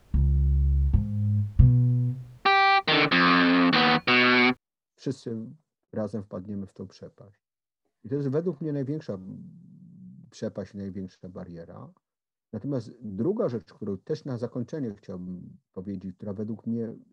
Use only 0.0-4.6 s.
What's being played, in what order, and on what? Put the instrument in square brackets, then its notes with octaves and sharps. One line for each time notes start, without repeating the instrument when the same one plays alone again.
[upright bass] C#2
G#2
B2
[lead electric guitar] G4
D3 D#3
F2
D#2 B3
B2